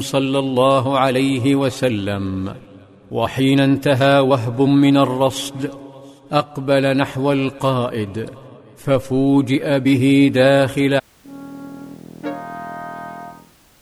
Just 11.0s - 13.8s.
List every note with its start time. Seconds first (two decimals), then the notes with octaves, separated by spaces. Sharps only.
11.24 E1 C#4
12.23 G#3 D4 D#4 A#4 C#5 F5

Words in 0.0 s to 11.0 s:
صلى الله عليه وسلم. وحين انتهى وهب من الرصد أقبل نحو القائد ففوجئ به داخل